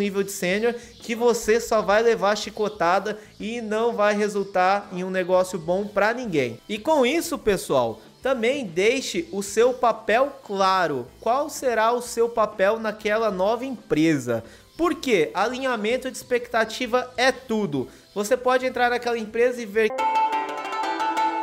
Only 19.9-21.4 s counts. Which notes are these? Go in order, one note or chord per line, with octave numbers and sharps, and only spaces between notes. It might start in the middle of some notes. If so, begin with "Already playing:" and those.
Already playing: C4
D3 A4
D3 A4
D3 G4
D3
A4
D3 G4
A4
E3 G4
E3 A4
E3 A4